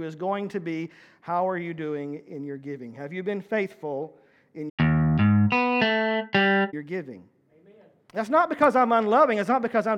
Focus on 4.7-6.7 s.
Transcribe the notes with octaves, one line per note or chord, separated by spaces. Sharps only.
D#2
G#2
B3
A3
G3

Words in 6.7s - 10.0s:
your giving? Amen. That's not because I'm unloving, it's not because I'm